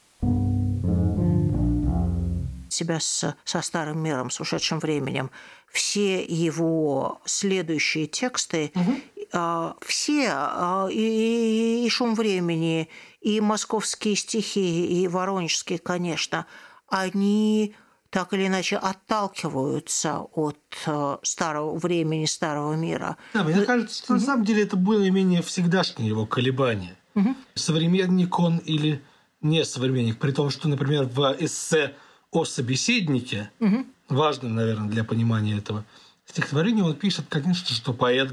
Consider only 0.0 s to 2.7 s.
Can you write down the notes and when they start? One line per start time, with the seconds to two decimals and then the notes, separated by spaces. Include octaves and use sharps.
0.22 C2 G2 B3
0.84 F2 G#2
1.14 D1 G2 F3
1.53 A#1 C4 D4
1.83 C2 F2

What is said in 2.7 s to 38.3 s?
себя с, со старым миром, с ушедшим временем. Все его следующие тексты, угу. все, а, и, и «Шум времени», и «Московские стихи», и «Воронежские», конечно, они так или иначе отталкиваются от э, старого времени, старого мира. Да, мне кажется, что на самом деле это более-менее всегдашнее его колебание. Угу. Современник он или не современник, при том, что, например, в эссе о собеседнике, угу. важным, наверное, для понимания этого стихотворения, он пишет, конечно, что поэт